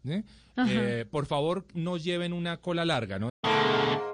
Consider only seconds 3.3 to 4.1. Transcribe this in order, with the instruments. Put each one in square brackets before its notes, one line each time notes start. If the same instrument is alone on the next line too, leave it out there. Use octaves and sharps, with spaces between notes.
[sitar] G#2 A#3 [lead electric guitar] B2 D3 [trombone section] A3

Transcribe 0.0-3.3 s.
¿eh? Eh, por favor, no lleven una cola larga, ¿no?